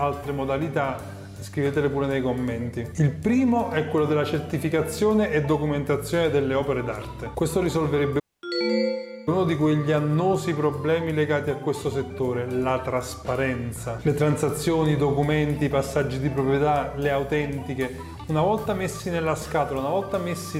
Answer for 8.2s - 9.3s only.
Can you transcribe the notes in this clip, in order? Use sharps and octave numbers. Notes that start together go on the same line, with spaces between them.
F4
B4
A3
C5